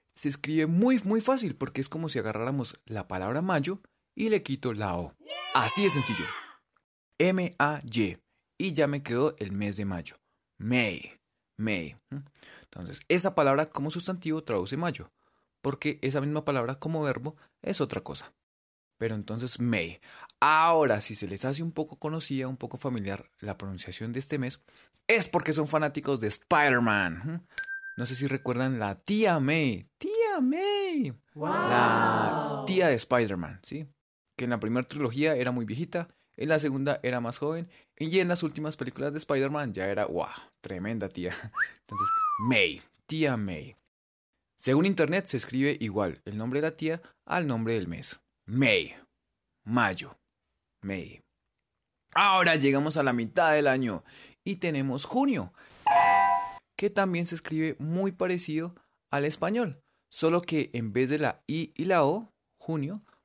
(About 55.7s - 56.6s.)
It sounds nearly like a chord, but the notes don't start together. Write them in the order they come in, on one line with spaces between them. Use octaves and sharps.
G#5 F5 B5 G5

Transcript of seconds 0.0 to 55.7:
se escribe muy, muy fácil porque es como si agarráramos la palabra mayo y le quito la O. Así de sencillo. M-A-Y. Y ya me quedó el mes de mayo. May. May. Entonces, esa palabra como sustantivo traduce mayo, porque esa misma palabra como verbo es otra cosa. Pero entonces May. Ahora, si se les hace un poco conocida, un poco familiar la pronunciación de este mes, es porque son fanáticos de Spider-Man. No sé si recuerdan la tía May. Tía May. La tía de Spider-Man, ¿sí? Que en la primera trilogía era muy viejita, en la segunda era más joven, y en las últimas películas de Spider-Man ya era, wow, tremenda tía. Entonces, May, tía May. Según internet se escribe igual el nombre de la tía al nombre del mes. May. Mayo. May. Ahora llegamos a la mitad del año y tenemos junio,